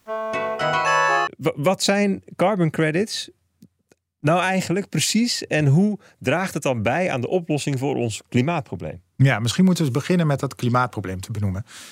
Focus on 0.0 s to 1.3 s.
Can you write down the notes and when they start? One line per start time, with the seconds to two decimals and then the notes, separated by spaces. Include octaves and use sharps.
0.07 A3
0.33 F#4 B4
0.59 D#3 B3 E4 D#5 F#5 E6
0.73 F#4 C5 G5 B5 C#6
0.85 B4 C#5 A5 E6 A6 E7
1.09 F4 G#4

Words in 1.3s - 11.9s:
wat zijn carbon credits nou eigenlijk precies? En hoe draagt het dan bij aan de oplossing voor ons klimaatprobleem? Ja, misschien moeten we eens beginnen met dat klimaatprobleem te benoemen.